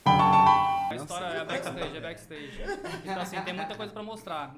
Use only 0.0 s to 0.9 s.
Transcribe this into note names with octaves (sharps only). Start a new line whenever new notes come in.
F#1 F#2 D3 G5 B5
A5 C#6
A5 C#6
G5 B5